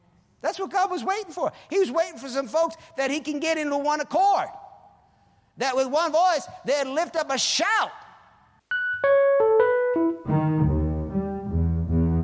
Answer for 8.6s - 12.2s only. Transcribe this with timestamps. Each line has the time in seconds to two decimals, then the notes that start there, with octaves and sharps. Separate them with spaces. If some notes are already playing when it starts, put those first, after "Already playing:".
8.71 F#6
9.04 C#5
9.40 A4
9.60 B4
9.96 E4
10.27 D#3
10.66 D#2
11.12 G3
11.49 E2
11.88 E2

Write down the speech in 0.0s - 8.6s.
That's what God was waiting for. He was waiting for some folks that he can get into one accord that with one voice they'd lift up a shout